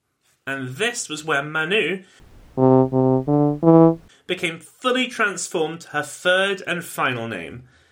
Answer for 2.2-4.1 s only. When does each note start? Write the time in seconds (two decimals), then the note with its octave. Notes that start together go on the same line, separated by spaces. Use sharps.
2.58 C3
2.93 C3
3.28 D3
3.63 E3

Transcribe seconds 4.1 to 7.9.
became fully transformed to her third and final name,